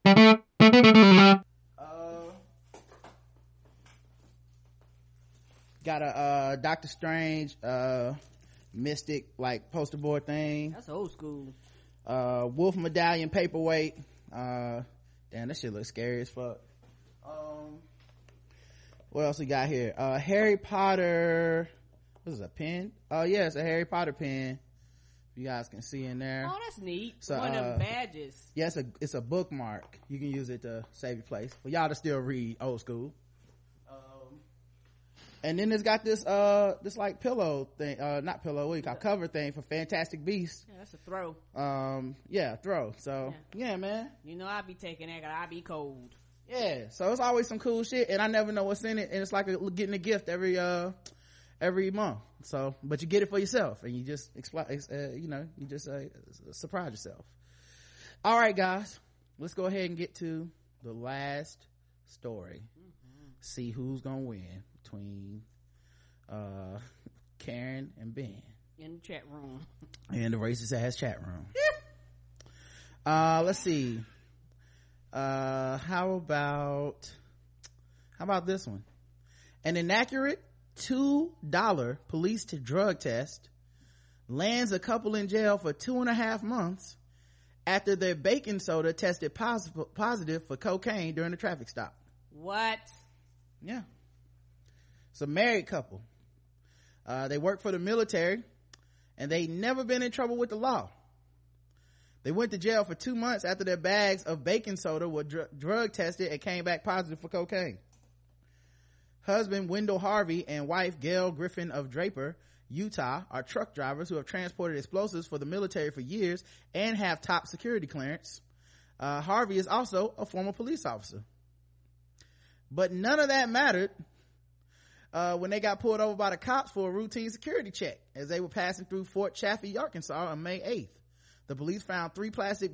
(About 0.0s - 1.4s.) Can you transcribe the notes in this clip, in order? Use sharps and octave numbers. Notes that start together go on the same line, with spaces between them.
G3
A3
A3
B3
A3
A3
G3
F#3
G3